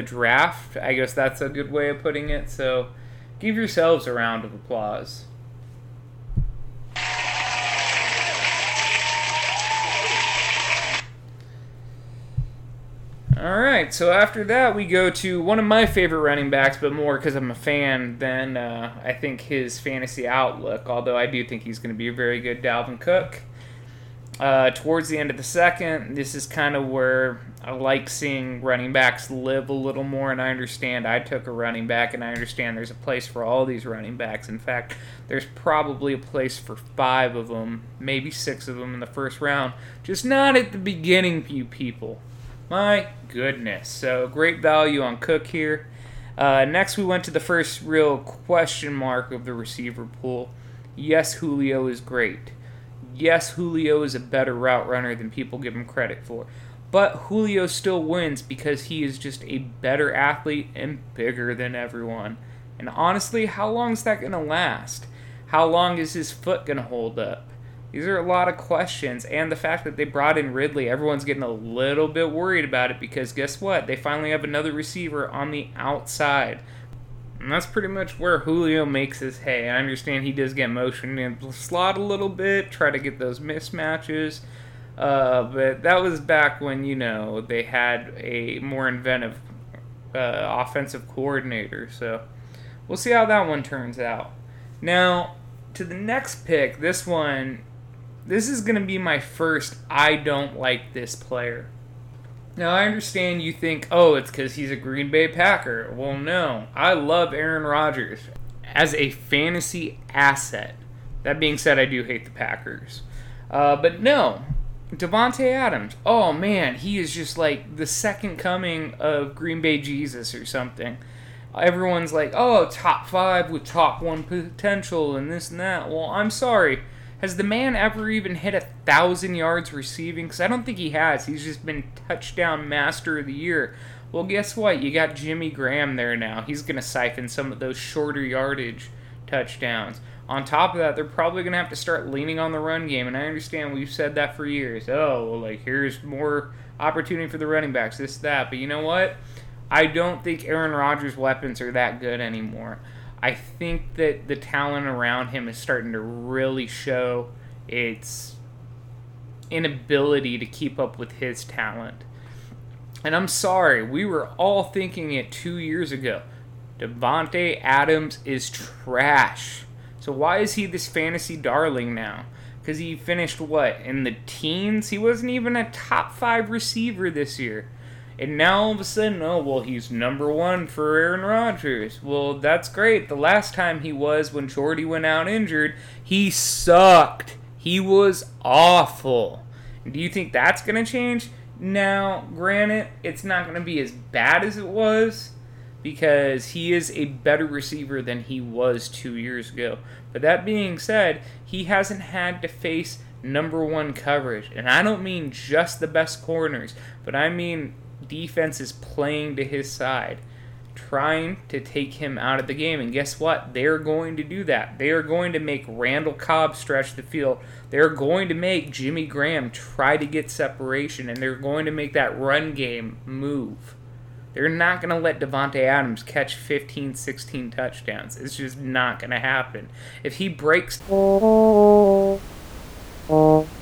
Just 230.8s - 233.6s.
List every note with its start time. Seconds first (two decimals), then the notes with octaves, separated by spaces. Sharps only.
230.90 G3
231.21 A3
231.53 G#3
231.84 G3
233.10 D#3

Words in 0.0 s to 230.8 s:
draft. I guess that's a good way of putting it. So give yourselves a round of applause. All right, so after that, we go to one of my favorite running backs, but more because I'm a fan than uh, I think his fantasy outlook, although I do think he's going to be a very good Dalvin Cook. Uh, towards the end of the second, this is kind of where I like seeing running backs live a little more, and I understand I took a running back, and I understand there's a place for all these running backs. In fact, there's probably a place for five of them, maybe six of them in the first round, just not at the beginning, you people. My goodness. So great value on Cook here. Uh, next, we went to the first real question mark of the receiver pool. Yes, Julio is great. Yes, Julio is a better route runner than people give him credit for. But Julio still wins because he is just a better athlete and bigger than everyone. And honestly, how long is that going to last? How long is his foot going to hold up? These are a lot of questions, and the fact that they brought in Ridley, everyone's getting a little bit worried about it because guess what? They finally have another receiver on the outside. And that's pretty much where Julio makes his hay. I understand he does get motion in the slot a little bit, try to get those mismatches. Uh, but that was back when, you know, they had a more inventive uh, offensive coordinator. So we'll see how that one turns out. Now, to the next pick, this one this is going to be my first I don't like this player. Now, I understand you think, oh, it's because he's a Green Bay Packer. Well, no. I love Aaron Rodgers as a fantasy asset. That being said, I do hate the Packers. Uh, but no, Davante Adams. Oh man, he is just like the second coming of Green Bay Jesus or something. Everyone's like, oh, top five with top one potential and this and that. Well, I'm sorry. Has the man ever even hit a thousand yards receiving? Because I don't think he has. He's just been touchdown master of the year. Well, guess what? You got Jimmy Graham there now. He's going to siphon some of those shorter yardage touchdowns. On top of that, they're probably going to have to start leaning on the run game. And I understand we've said that for years. Oh, well, like, here's more opportunity for the running backs, this, that. But you know what? I don't think Aaron Rodgers' weapons are that good anymore. I think that the talent around him is starting to really show its inability to keep up with his talent. And I'm sorry, we were all thinking it two years ago. Davante Adams is trash. So why is he this fantasy darling now? Because he finished what in the teens? He wasn't even a top five receiver this year. And now all of a sudden, oh, well, he's number one for Aaron Rodgers. Well, that's great. The last time he was, when Jordy went out injured, he sucked. He was awful. Do you think that's going to change? Now, granted, it's not going to be as bad as it was because he is a better receiver than he was two years ago. But that being said, he hasn't had to face number one coverage. And I don't mean just the best corners, but I mean defense is playing to his side. trying to take him out of the game. And guess what? They're going to do that. They are going to make Randall Cobb stretch the field. They're going to make Jimmy Graham try to get separation, and they're going to make that run game move. They're not going to let Davante Adams catch 15, 16 touchdowns. It's just not going to happen. If he breaks